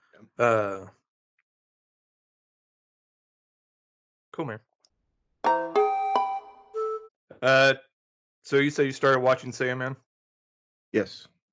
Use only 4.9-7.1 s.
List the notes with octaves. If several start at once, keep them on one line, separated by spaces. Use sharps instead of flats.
E3 C5 A#5
G#4 G5
B5
A4